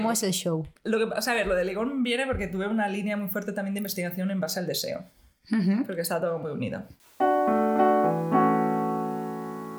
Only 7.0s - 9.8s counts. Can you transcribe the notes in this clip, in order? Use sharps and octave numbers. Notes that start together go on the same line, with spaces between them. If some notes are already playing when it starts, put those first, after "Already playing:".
D4 F#4
A3
D4 F#4
E3
A3 C#4 F#4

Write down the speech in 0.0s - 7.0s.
cómo es el show? Lo que a ver, lo de Ligón viene porque tuve una línea muy fuerte también de investigación en base al deseo. Porque está todo muy unido.